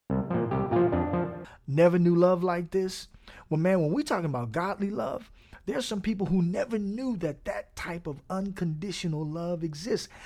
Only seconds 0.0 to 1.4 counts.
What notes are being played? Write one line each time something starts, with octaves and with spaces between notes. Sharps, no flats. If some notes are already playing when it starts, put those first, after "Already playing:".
C2
A#2 F3
C2 G4
A#2 F3 F4
F2 D4
F3